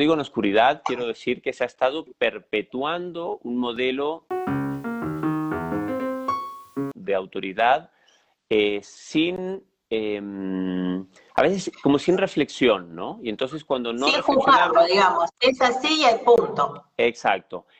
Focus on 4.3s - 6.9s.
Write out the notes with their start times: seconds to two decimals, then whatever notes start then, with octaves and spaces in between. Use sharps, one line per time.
4.31 F#4
4.47 C#2
4.84 A#3
5.02 D#2
5.23 D#3
5.51 E2
5.72 G#2
5.88 C4
6.00 C4
6.28 C#6
6.77 C#3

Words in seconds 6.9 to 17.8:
de autoridad eh, sin Em, a veces como sin reflexión, ¿no? Y entonces cuando no... Sin juzgarlo, digamos, es así y el punto. Exacto.